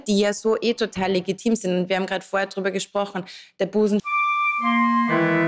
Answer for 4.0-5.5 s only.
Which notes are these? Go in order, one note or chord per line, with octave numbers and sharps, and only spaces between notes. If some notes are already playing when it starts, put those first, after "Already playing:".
D6
A#3 C6
D#3 E3 G#3 A3 B3 E4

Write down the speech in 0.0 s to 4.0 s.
die ja so eh total legitim sind. Und wir haben gerade vorher drüber gesprochen, der Busen